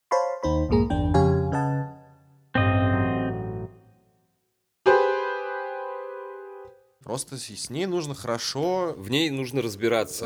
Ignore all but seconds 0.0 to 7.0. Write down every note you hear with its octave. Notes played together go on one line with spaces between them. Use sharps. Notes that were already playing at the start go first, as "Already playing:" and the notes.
C5 C#5 F5 A5 B5 C6
D#2 D#4 C5 B5
B1 F2 G#2 A#3 G#4 A#5
G1 E2 D4 G5
F2 C#3 G4 C#5 F5 G#5
C#3 B4 D#5 F#5 A5
A1 G2 C4 D#5
F#3
G4 G#4 B4 C5